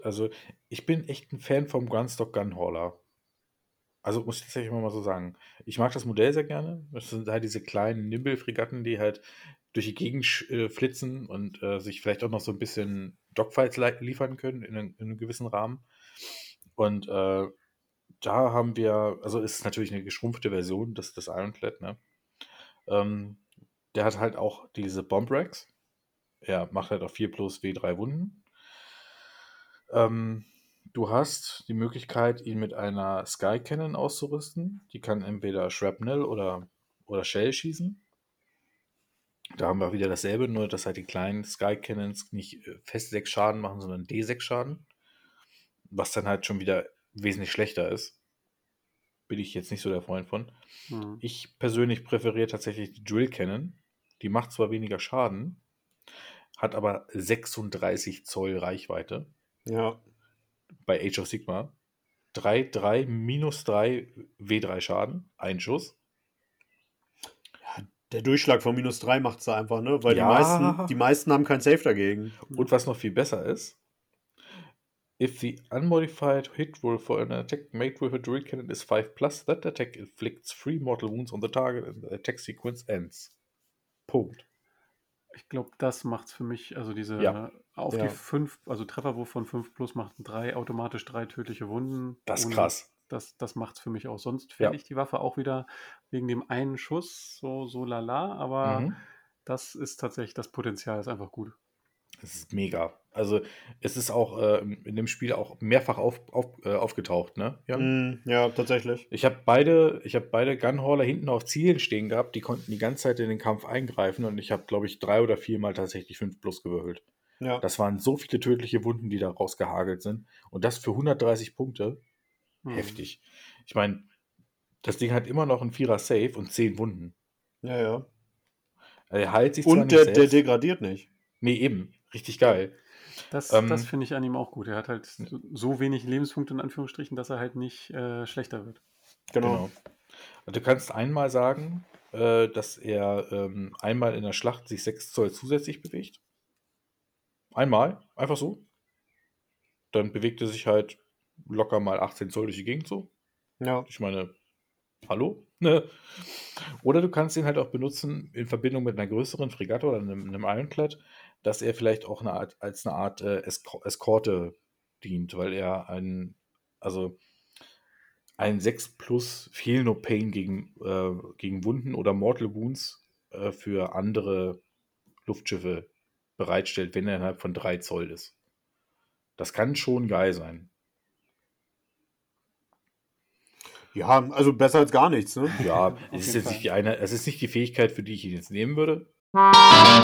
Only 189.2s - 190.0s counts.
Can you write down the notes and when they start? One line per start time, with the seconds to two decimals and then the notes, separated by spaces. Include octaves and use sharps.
189.36 G3
189.54 A#4
189.71 D2 E4
189.85 A#2 A#3